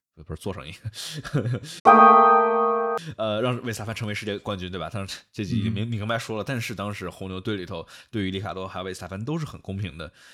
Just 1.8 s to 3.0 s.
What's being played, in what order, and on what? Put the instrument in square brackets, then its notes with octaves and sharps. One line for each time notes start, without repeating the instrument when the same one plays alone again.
[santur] A3 A#3 G5 D#6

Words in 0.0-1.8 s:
不是做成一个，